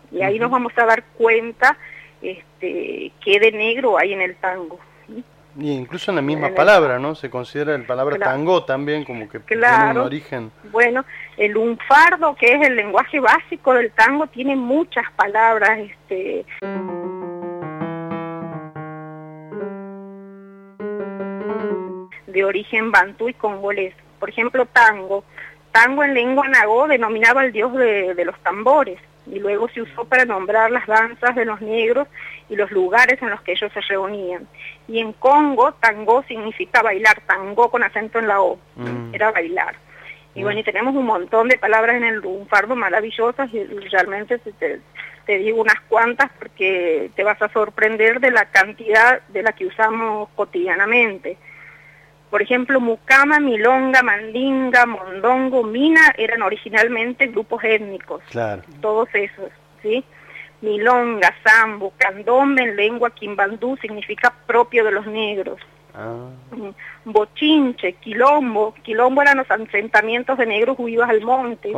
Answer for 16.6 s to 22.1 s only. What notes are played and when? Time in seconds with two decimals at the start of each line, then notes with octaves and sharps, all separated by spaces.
16.62 G3
16.75 F#3
16.88 F3
17.03 F#3
17.21 F3
17.42 F3
17.62 D#3
17.81 E3
18.11 E3
18.41 E3
18.52 D#3
18.75 D#3
19.52 G#3
19.60 G3
20.80 G#3
21.00 G3
21.20 G3
21.40 G#3
21.49 A3
21.59 G#3
21.70 F#3
21.87 F#3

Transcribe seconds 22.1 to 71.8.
de origen bantú y congolés. Por ejemplo, tango. Tango en lengua nagó denominaba al dios de, de los tambores y luego se usó para nombrar las danzas de los negros y los lugares en los que ellos se reunían. Y en Congo, tango significa bailar, tango con acento en la O, Mm. era bailar. Y bueno, y tenemos un montón de palabras en el lunfardo maravillosas y realmente te, te digo unas cuantas porque te vas a sorprender de la cantidad de la que usamos cotidianamente. Por ejemplo, mucama, milonga, mandinga, mondongo, mina eran originalmente grupos étnicos Claro. todos esos, ¿sí? Milonga, sambo, candombe en lengua quimbandú significa propio de los negros. Ah, Mm, Bochinche, quilombo, quilombo eran los asentamientos de negros huidos al monte.